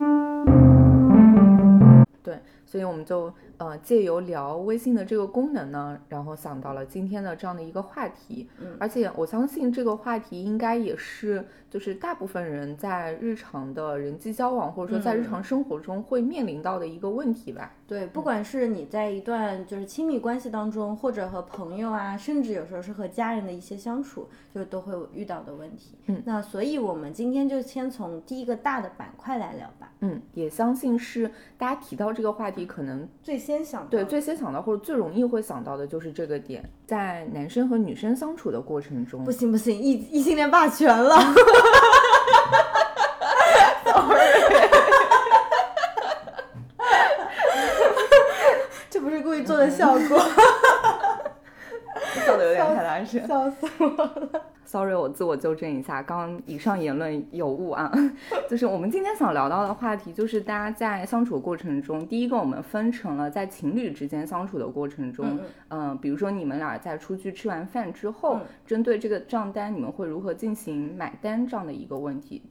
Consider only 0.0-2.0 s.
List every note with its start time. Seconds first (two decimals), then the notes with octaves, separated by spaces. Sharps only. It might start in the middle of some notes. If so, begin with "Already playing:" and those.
Already playing: D4
0.47 E2 C3 C4
1.09 G3
1.14 A3
1.36 G3
1.59 G3
1.80 C3 A3